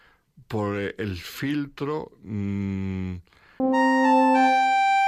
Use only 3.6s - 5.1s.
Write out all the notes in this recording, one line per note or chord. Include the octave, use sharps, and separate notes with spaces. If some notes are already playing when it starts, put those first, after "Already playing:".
Already playing: C4
A#5
A5
G5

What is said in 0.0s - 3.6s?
por el filtro mm,